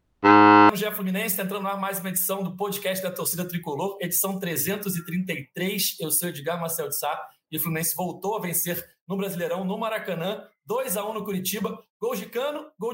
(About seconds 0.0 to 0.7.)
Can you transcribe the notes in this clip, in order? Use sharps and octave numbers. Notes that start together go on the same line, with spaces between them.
G#2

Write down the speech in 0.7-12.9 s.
no GE Fluminense, tá entrando mais uma edição do podcast da torcida tricolor, edição 333. Eu sou Edgar Marcel de Sá e o Fluminense voltou a vencer no Brasileirão, no Maracanã, 2 a 1 no Curitiba. Gol de Cano, gol